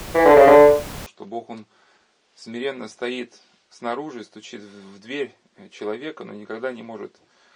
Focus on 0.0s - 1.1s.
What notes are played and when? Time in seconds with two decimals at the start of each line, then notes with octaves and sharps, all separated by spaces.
0.15 E3
0.25 D3
0.36 C#3
0.47 D3